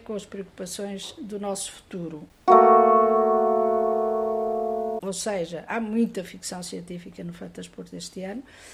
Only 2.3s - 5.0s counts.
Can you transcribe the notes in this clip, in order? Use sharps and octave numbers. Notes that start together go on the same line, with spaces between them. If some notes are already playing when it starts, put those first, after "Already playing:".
A3 A#3 F#4